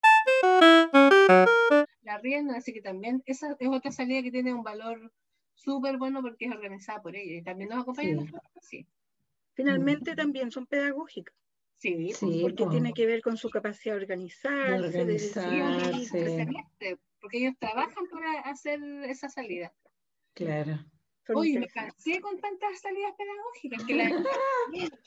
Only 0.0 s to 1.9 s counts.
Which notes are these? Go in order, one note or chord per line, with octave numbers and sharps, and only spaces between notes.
A5
C5
F#4
E4
C#4
G4
F#3
A#4
D4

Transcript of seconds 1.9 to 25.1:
la arriendan, así que también esa es otra salida que tiene un valor súper bueno porque es organizada por ellos y también nos acompañan. Sí. Finalmente también son pedagógicas. Sí, sí porque tiene que ver con su capacidad de organizarse, de porque ellos trabajan para hacer esa salida. Claro. Oye, me cansé con tantas salidas pedagógicas que la...